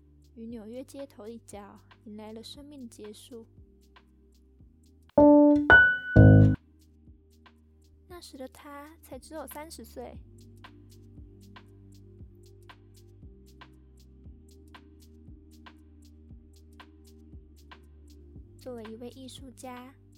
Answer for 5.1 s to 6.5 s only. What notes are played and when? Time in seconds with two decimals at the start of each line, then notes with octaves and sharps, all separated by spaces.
5.18 D4
5.70 F#6
6.16 G#1